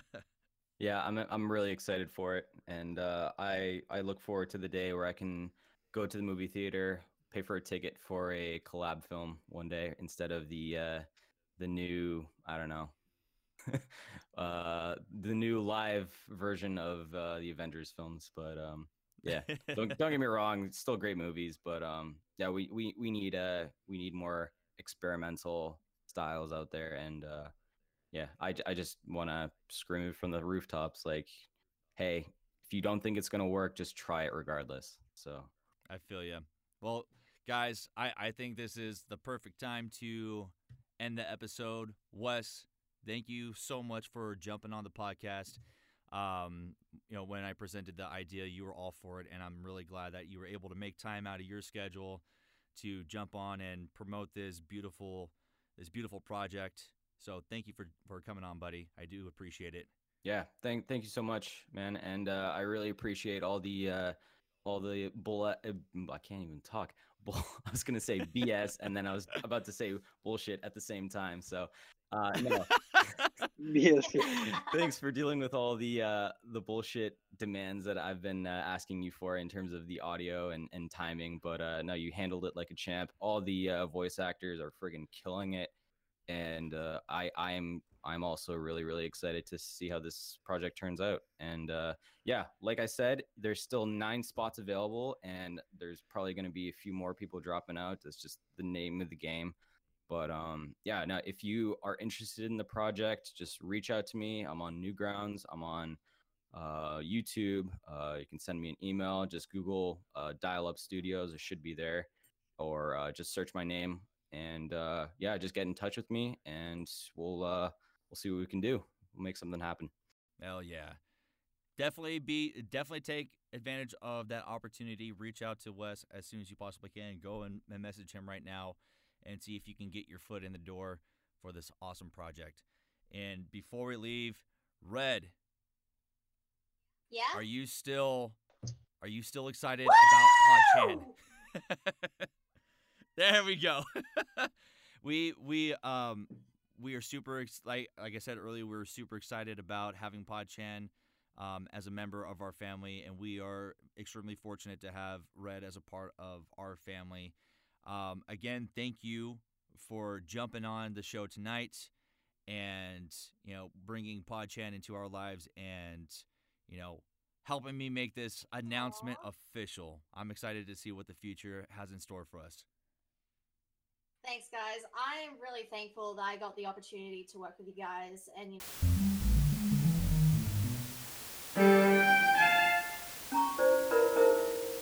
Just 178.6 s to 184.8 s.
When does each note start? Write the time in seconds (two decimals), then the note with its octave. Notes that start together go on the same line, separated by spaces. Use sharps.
178.82 F2
178.96 G3
179.20 A1
179.36 D3
179.52 G#3
179.71 D3
179.84 E3
179.98 F1
180.11 D#3
180.33 A2
180.46 G#2
180.64 B2
181.56 G3 A4
181.90 G5
182.37 F5 A5
183.32 C#4 A#5 C#6
183.58 E4 C5 D5
183.91 E4 A#4 B4 D5 E5 B5
184.16 D#4 E4 G#4 A#4 C5 E5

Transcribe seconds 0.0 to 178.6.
Yeah, I'm I'm really excited for it, and uh, I I look forward to the day where I can go to the movie theater, pay for a ticket for a collab film one day instead of the uh, the new I don't know uh, the new live version of uh, the Avengers films. But um, yeah, don't don't get me wrong, it's still great movies, but um, yeah, we we we need uh we need more experimental styles out there, and uh, yeah, I, I just want to scream it from the rooftops like, hey, if you don't think it's gonna work, just try it regardless. So I feel you. Well, guys, I, I think this is the perfect time to end the episode. Wes, thank you so much for jumping on the podcast. Um, you know, when I presented the idea, you were all for it, and I'm really glad that you were able to make time out of your schedule to jump on and promote this beautiful this beautiful project. So thank you for for coming on, buddy. I do appreciate it. Yeah, thank thank you so much, man, and uh, I really appreciate all the uh, all the bull. Uh, I can't even talk. Bull, I was gonna say BS, and then I was about to say bullshit at the same time. So, uh, no. Thanks for dealing with all the uh, the bullshit demands that I've been uh, asking you for in terms of the audio and, and timing. But uh, no, you handled it like a champ. All the uh, voice actors are friggin' killing it, and uh, I I am I'm also really, really excited to see how this project turns out. And uh, yeah, like I said, there's still nine spots available, and there's probably going to be a few more people dropping out. That's just the name of the game. But um, yeah, now if you are interested in the project, just reach out to me. I'm on Newgrounds. I'm on uh, YouTube. Uh, you can send me an email. Just Google uh, Dial Up Studios. It should be there, or uh, just search my name. And uh, yeah, just get in touch with me, and we'll uh, we'll see what we can do. We'll make something happen. Hell yeah. Definitely be definitely take advantage of that opportunity. Reach out to Wes as soon as you possibly can. Go and, and message him right now and see if you can get your foot in the door for this awesome project. And before we leave, Red. Yeah. Are you still are you still excited Woo! about PodChan? there we go. we we um we are super like like I said earlier, we are super excited about having PodChan um, as a member of our family, and we are extremely fortunate to have Red as a part of our family. Um, again, thank you for jumping on the show tonight, and you know bringing PodChan into our lives, and you know helping me make this announcement Aww. official. I'm excited to see what the future has in store for us. Thanks, guys. I'm really thankful that I got the opportunity to work with you guys and, you